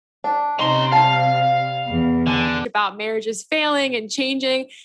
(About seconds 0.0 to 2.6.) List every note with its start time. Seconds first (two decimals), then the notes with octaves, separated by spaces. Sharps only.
0.24 D4
0.59 C3 C#4 D#4 C6
0.92 G3 F5 A5
1.88 E2
2.27 D3 G#5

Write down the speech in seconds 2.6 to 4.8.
about marriages failing and changing,